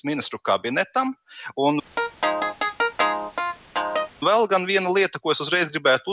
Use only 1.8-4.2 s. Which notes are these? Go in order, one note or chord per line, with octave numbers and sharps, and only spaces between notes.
A#4
F3 G#3 D#4 G#4
G#4
G#4
A#4
F3 G#3 D#4 G#4
F4
F3 G#3 D#4
D#5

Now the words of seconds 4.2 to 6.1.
vēl viena lieta, ko es uzreiz gribētu